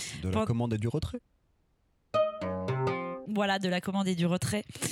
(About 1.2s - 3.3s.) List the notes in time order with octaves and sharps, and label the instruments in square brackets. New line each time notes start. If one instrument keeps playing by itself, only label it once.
[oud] D#5
F#2
C3
F3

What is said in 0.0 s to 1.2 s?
De la Pen- commande et du retrait.